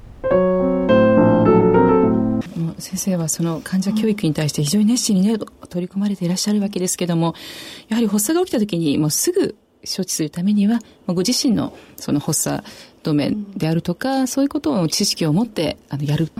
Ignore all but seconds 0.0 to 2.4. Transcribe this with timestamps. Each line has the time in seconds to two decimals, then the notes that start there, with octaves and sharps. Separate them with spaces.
0.24 C5
0.31 F#3 C#5
0.60 C4
0.89 A2 C5
1.17 A#1
1.45 F#3 A4
1.60 A4
1.74 C4 A#4
1.89 A4
2.03 A2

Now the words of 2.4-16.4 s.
先生はその患者教育に対して非常に熱心にね、取り組まれていらっしゃるわけですけども、やはり発作が起きた時にもうすぐ処置するためには、ご自身のその発作止めであるとか、うん、そういうことを知識を持ってあのやる。